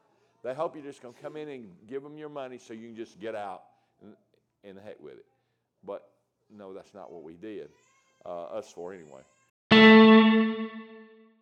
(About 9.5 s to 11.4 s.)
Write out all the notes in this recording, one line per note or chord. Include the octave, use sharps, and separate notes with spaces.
A3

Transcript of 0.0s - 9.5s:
They hope you're just going to come in and give them your money so you can just get out and, and heck with it. But no, that's not what we did, uh, us four anyway.